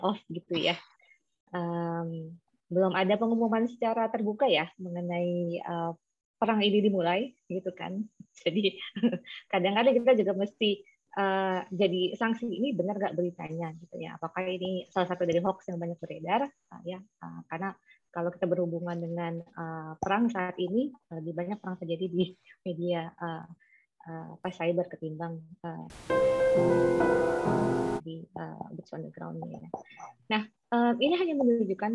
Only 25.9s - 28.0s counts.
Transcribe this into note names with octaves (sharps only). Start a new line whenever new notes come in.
C2 C5
C5
C3 F3 G#3
B4
C2 B4
C3 F3 G#3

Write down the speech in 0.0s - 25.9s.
off gitu ya. Um, belum ada pengumuman secara terbuka ya mengenai uh, perang ini dimulai gitu kan. Jadi kadang-kadang kita juga mesti uh, jadi sanksi ini benar nggak beritanya gitu ya. Apakah ini salah satu dari hoax yang banyak beredar uh, ya uh, karena kalau kita berhubungan dengan uh, perang saat ini lebih banyak perang terjadi di media uh, uh, cyber ketimbang uh,